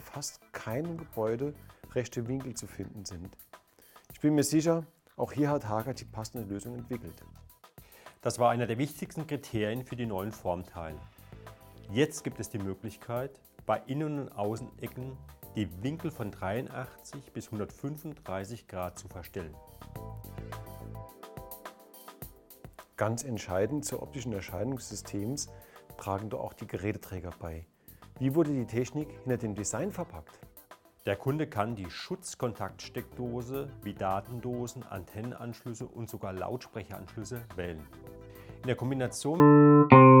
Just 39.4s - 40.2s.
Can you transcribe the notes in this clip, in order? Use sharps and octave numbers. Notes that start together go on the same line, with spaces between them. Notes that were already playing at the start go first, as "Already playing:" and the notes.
Already playing: D3
C3